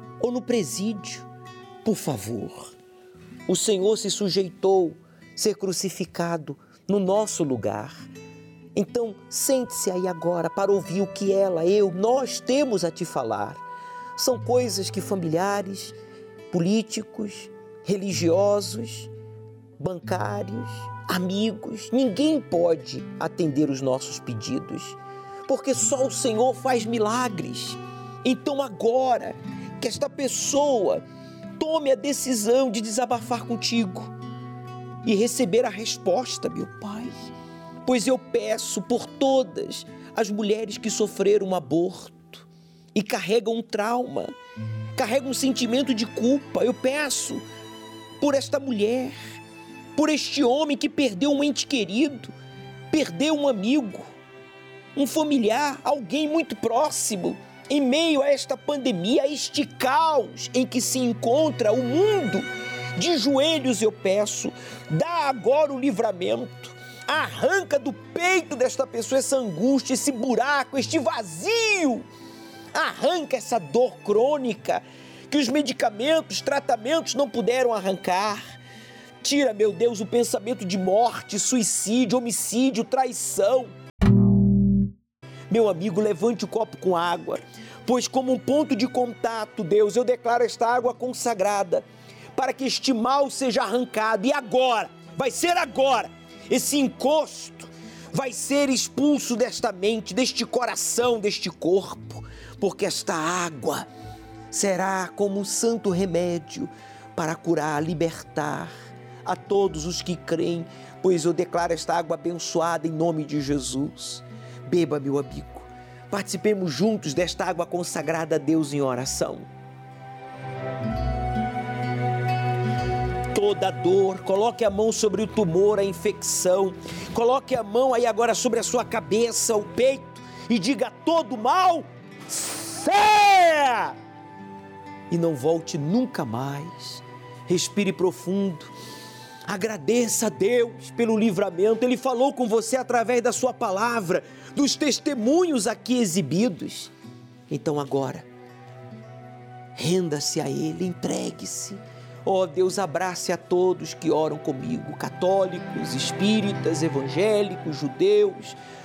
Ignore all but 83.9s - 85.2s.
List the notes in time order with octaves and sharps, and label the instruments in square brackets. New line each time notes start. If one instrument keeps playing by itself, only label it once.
[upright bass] A#1 G3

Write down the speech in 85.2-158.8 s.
Meu amigo, levante o copo com água, pois, como um ponto de contato, Deus, eu declaro esta água consagrada para que este mal seja arrancado. E agora, vai ser agora, esse encosto vai ser expulso desta mente, deste coração, deste corpo, porque esta água será como um santo remédio para curar, libertar a todos os que creem, pois eu declaro esta água abençoada em nome de Jesus. Beba, meu amigo. Participemos juntos desta água consagrada a Deus em oração. Toda dor, coloque a mão sobre o tumor, a infecção, coloque a mão aí agora sobre a sua cabeça, o peito e diga todo mal, fé! E não volte nunca mais. Respire profundo. Agradeça a Deus pelo livramento. Ele falou com você através da sua palavra, dos testemunhos aqui exibidos. Então agora, renda-se a Ele, entregue-se. Ó oh, Deus, abrace a todos que oram comigo: católicos, espíritas, evangélicos, judeus,